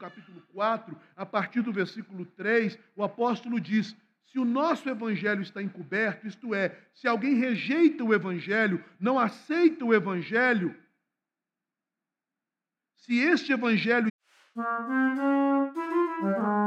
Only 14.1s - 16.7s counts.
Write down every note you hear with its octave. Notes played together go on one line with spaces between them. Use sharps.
A#3
C4
C#4
E4
F4
E4
G3
A#3
G#3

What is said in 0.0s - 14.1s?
capítulo 4, a partir do versículo 3, o apóstolo diz: se o nosso evangelho está encoberto, isto é, se alguém rejeita o evangelho, não aceita o evangelho, se este evangelho